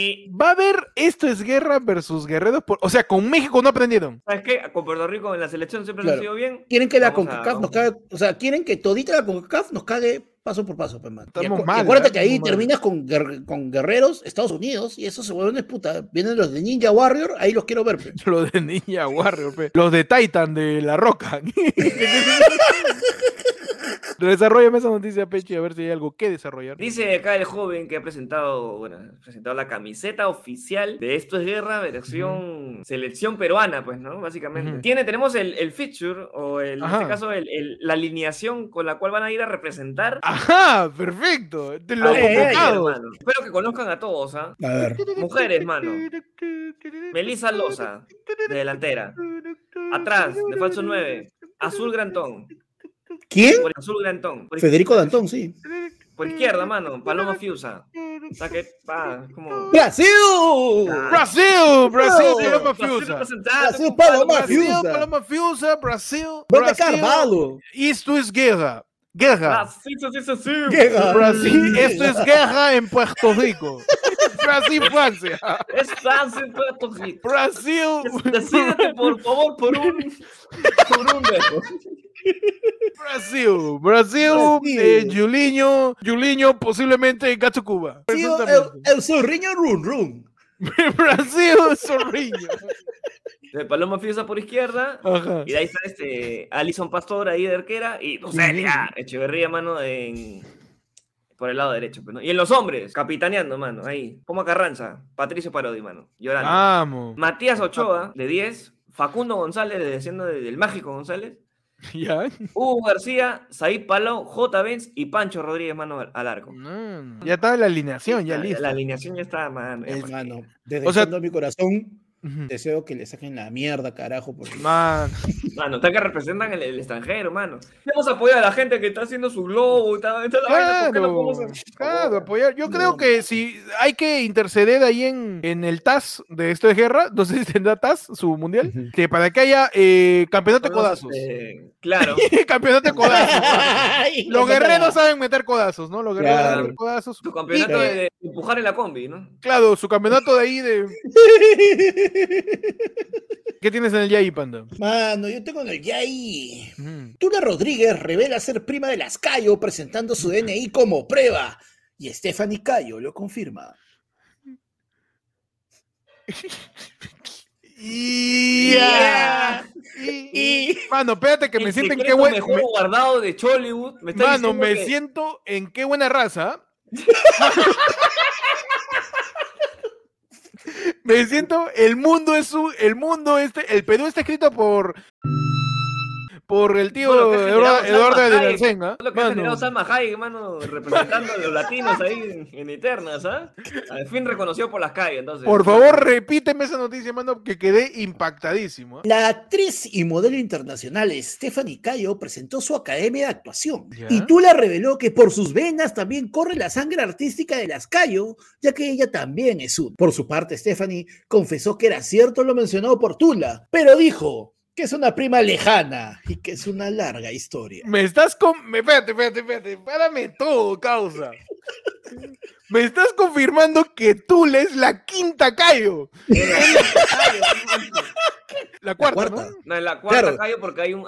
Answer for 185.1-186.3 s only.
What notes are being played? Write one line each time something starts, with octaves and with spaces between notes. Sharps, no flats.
B2 D3 E6